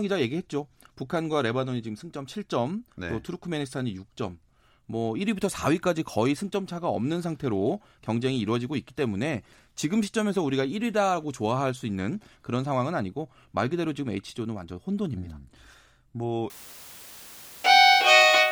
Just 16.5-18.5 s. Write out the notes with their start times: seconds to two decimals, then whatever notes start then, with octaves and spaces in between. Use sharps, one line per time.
17.64 F#5 G5
18.02 F#4 D#5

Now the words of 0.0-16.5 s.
기자 얘기했죠. 북한과 레바논이 지금 승점 7점, 네. 또 투르크메니스탄이 6점. 뭐 1위부터 4위까지 거의 승점 차가 없는 상태로 경쟁이 이루어지고 있기 때문에 지금 시점에서 우리가 1위라고 좋아할 수 있는 그런 상황은 아니고 말 그대로 지금 H조는 완전 혼돈입니다. 뭐